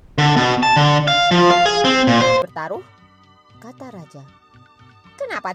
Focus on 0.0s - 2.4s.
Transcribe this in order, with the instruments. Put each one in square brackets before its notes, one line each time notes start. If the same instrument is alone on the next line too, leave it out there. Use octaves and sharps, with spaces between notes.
[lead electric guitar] D3
B2
A5
D3
F5
F3
F5
G#4
C4
A#2
C5